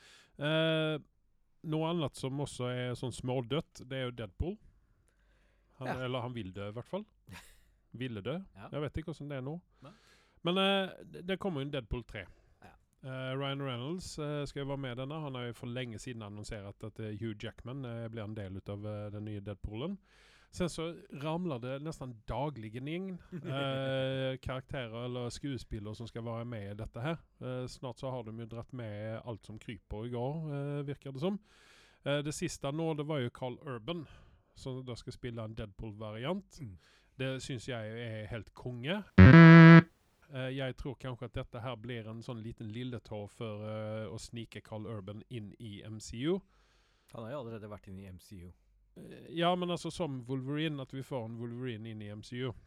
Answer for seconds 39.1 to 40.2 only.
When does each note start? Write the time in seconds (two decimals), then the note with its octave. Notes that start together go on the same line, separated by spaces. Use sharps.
39.18 F#2
39.25 C3
39.33 E3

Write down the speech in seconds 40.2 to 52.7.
Eh, jeg tror kanskje at dette her blir en sånn liten lilletå for eh, å snike Carl Urban inn i MCU. Han har jo allerede vært inne i MCU. Eh, ja, men altså som Wolverine, at vi får en Wolverine inn i MCU.